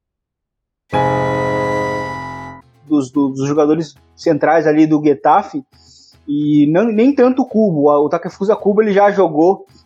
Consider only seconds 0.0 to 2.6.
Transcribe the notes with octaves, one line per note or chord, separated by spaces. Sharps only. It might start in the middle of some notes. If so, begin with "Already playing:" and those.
F1 G#2 G#5 B5